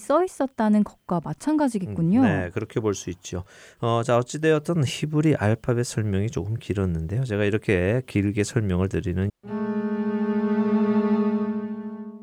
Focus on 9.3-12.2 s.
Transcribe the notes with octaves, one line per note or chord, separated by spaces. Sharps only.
G#3 A3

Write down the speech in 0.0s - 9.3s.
써 있었다는 것과 마찬가지겠군요. 네, 그렇게 볼수 있죠. 어, 자, 어찌되었든 히브리 알파벳 설명이 조금 길었는데요. 제가 이렇게 길게 설명을 드리는